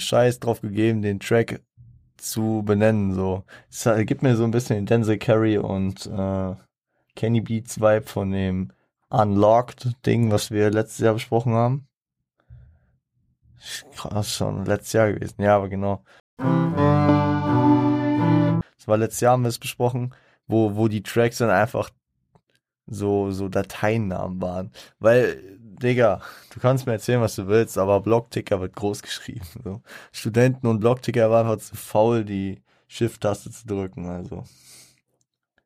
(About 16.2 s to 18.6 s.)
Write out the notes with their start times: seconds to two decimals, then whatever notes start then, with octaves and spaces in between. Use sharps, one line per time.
16.39 C3 E3
16.71 G2 D3
17.09 D4
17.45 B2
18.14 A#2 E3